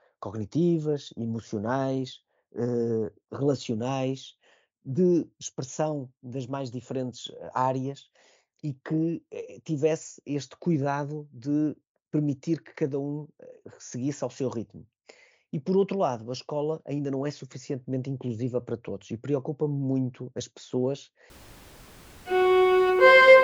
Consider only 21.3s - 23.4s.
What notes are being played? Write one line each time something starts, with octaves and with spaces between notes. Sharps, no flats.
F#4
C5